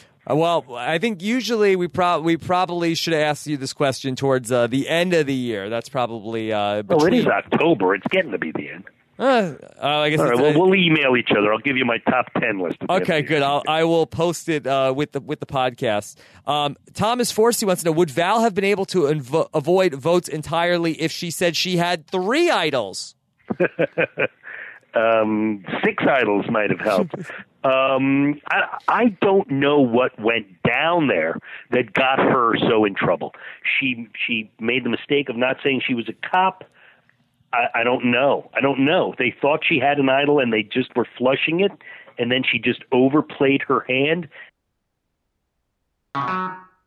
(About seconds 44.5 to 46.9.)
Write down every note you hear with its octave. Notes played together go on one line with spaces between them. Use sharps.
C#3
B2
F#3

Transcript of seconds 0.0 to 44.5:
Uh, well, I think usually we, pro- we probably should ask you this question towards uh, the end of the year. That's probably. Uh, between... Well, it is October. It's getting to be the end. Uh, uh, I guess All right, well, we'll email each other. I'll give you my top ten list. Okay, good. I'll, I will post it uh, with the with the podcast. Um, Thomas Forsey wants to know: Would Val have been able to invo- avoid votes entirely if she said she had three idols? um, six idols might have helped. um, I, I don't know what went down there that got her so in trouble. She she made the mistake of not saying she was a cop. I, I don't know. I don't know. They thought she had an idol and they just were flushing it, and then she just overplayed her hand.